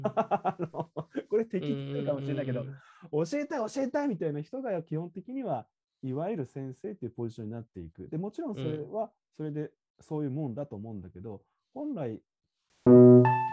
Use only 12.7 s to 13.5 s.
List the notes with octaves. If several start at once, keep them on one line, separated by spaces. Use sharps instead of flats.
B2
A5